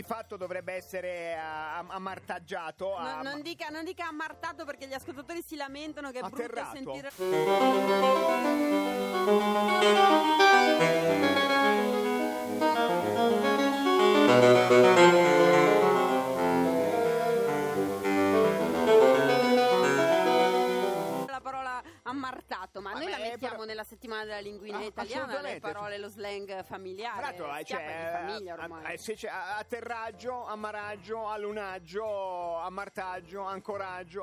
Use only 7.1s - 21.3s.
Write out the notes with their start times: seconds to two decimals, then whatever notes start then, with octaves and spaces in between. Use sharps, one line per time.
7.19 F#3
7.32 D#3
7.46 G3
7.60 C4
7.73 G3
7.87 G3
8.01 C4
8.15 E4
8.29 B3
8.43 D4
8.57 D4
8.71 G3
8.85 B3
8.99 G3
9.12 F#4
9.26 G#3
9.40 G#3
9.55 G#3
9.68 F#4
9.82 G#3
9.95 G4
10.09 D#4
10.25 D#4
10.38 G4
10.52 B3
10.65 D#4
10.79 E3
10.94 E3
11.07 G2
11.21 C#4
11.35 C#4
11.49 C#4
11.63 G#3
11.76 B3
11.91 G#4
12.04 B3
12.18 D#4
12.33 B3
12.46 G#2
12.60 D#4
12.74 A#3
12.89 F3
13.02 G#2
13.16 A#3
13.29 G#3
13.43 C#4
13.58 C#4
13.72 C#4
13.85 F#4
13.99 G#3
14.13 D4
14.28 B2
14.41 B2
14.55 F#3
14.69 B2
14.83 F#3
14.96 F3
15.11 F3
15.25 D3
15.38 F3
15.53 D3
15.66 G#3
15.81 F#3
15.94 C3
16.08 C3
16.22 C3
16.36 F2
16.50 C3
16.64 E3
16.78 G#2
16.92 A#3
17.05 E3
17.19 A#3
17.34 G3
17.46 D3
17.60 G2
17.75 G2
17.89 G2
18.03 G2
18.16 G3
18.30 A3
18.44 E3
18.59 E2
18.72 E2
18.86 A3
19.00 C3
19.14 C#3
19.28 B3
19.42 B3
19.56 B3
19.70 F#3
19.83 C#3
19.97 E4
20.11 F#3
20.25 B3
20.39 F#3
20.53 B3
20.67 F#3
20.81 G3
20.95 E3
21.09 C3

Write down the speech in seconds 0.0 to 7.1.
fatto dovrebbe essere ah, ammartaggiato. A- non, dica, non dica ammartato perché gli ascoltatori si lamentano che è brutto Atterrato. sentire